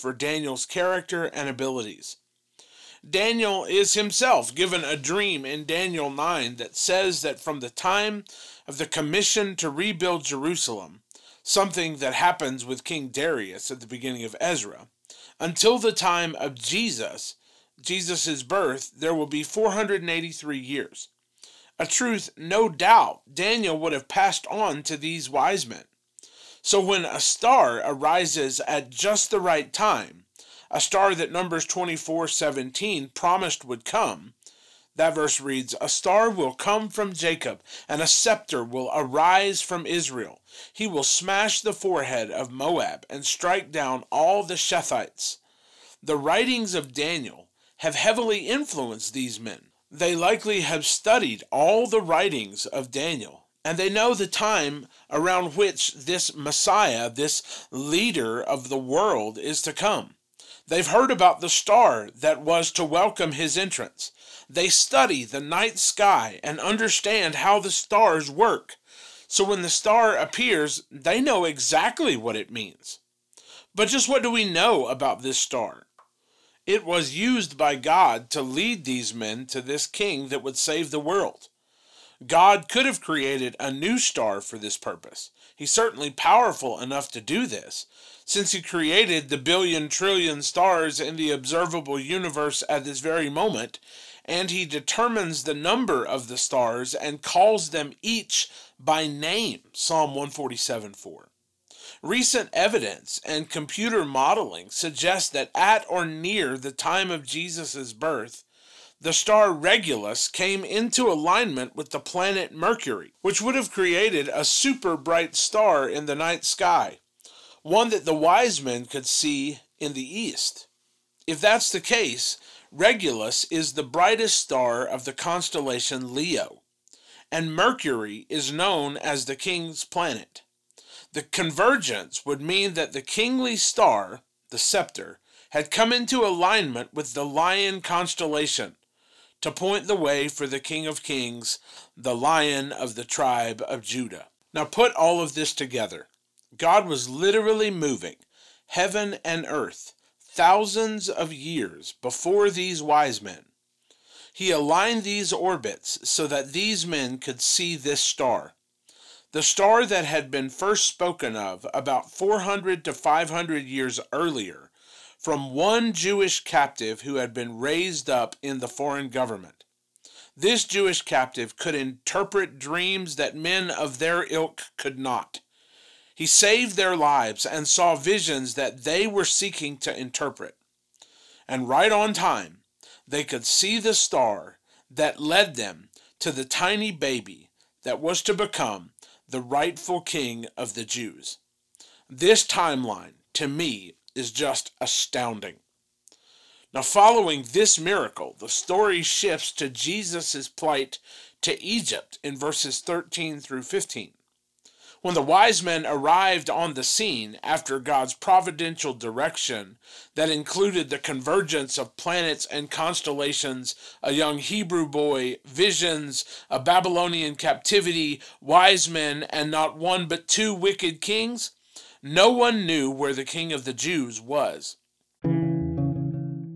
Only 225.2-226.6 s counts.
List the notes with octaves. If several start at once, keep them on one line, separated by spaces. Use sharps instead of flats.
C#3 E3
C#3
E2
C#3
C#3
C#3